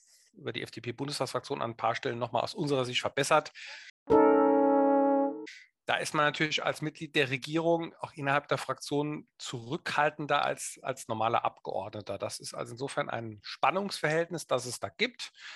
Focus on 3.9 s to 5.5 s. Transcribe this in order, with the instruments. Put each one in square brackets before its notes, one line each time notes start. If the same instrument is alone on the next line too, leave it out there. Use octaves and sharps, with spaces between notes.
[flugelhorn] C#4 [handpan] D#4 A4 A#4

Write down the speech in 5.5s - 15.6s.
Da ist man natürlich als Mitglied der Regierung auch innerhalb der Fraktion zurückhaltender als, als normaler Abgeordneter. Das ist also insofern ein Spannungsverhältnis, das es da gibt.